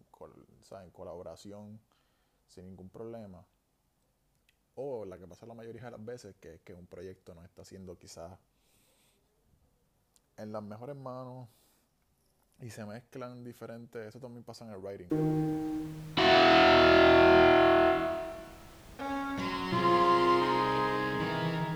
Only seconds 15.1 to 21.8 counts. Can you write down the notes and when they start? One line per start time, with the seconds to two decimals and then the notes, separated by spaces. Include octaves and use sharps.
15.11 D#3
16.18 E4 F#4
18.99 C#4
19.38 F#3 C6
19.72 C2 C4 F4 G#4 A#4
20.41 D#4
21.20 D#3 E3